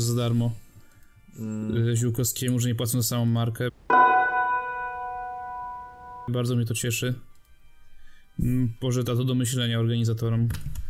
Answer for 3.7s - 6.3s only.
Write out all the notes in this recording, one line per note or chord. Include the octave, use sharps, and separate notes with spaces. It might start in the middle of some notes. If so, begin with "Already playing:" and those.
B4 F#5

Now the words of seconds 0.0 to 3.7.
za darmo Mm, y, Ziółkowskiemu, że nie płacą za samą markę.